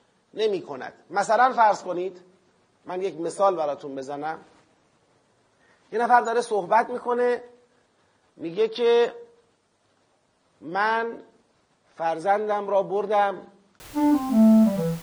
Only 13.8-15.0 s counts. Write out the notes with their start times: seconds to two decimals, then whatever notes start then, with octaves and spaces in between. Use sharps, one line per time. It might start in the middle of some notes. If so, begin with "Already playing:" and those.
13.96 D4
14.13 C4
14.31 A3
14.65 G3
14.77 E3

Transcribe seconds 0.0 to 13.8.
نمی کند مثلا فرض کنید من یک مثال براتون بزنم. یه نفر داره صحبت می‌کنه میگه که من فرزندم را بردم